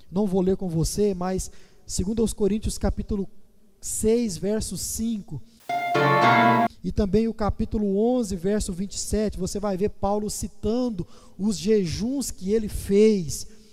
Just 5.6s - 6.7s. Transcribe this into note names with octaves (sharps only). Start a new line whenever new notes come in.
F5
C#3 F#3 F4 A4 D5
B2 G3 A3 A#3 E4 F5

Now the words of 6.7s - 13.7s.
e também o capítulo 11, verso 27, você vai ver Paulo citando os jejuns que ele fez